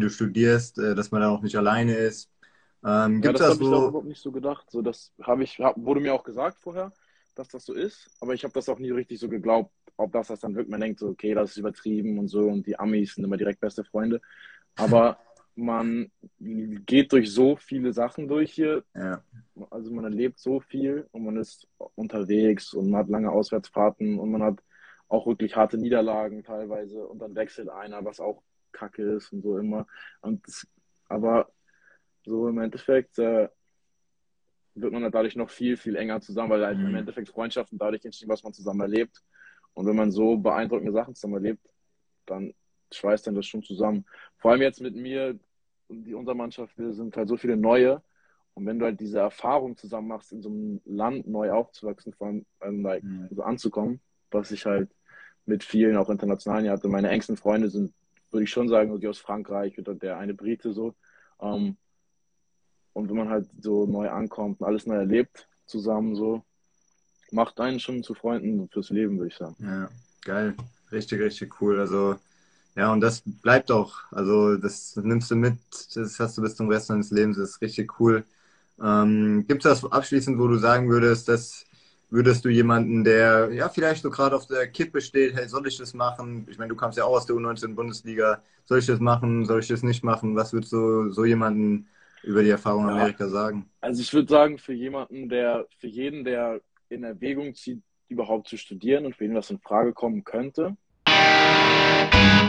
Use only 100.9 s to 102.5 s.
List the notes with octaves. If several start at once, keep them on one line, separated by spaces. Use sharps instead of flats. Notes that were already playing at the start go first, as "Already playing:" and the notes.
D#3 G3
E2 G2 G#3 B4